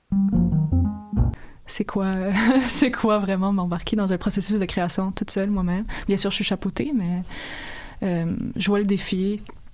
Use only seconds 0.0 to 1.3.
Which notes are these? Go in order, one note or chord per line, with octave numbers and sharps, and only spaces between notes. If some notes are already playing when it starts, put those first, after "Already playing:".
G3
F#1 F3 A#3
D#3 F#3
F2 C4
G#3
F#1 C2 A#2